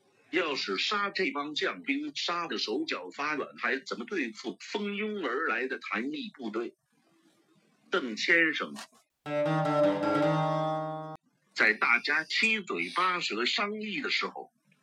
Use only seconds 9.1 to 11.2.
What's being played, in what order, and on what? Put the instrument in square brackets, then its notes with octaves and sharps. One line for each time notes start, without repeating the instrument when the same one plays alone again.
[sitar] D3
D#3
D3
G2
G#2
D3
D#3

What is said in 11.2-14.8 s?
在大家七嘴八舌商议的时候，